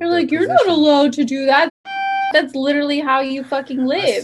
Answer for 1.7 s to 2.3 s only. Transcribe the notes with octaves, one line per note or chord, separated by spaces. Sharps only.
G5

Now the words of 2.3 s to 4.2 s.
That's literally how you fucking live.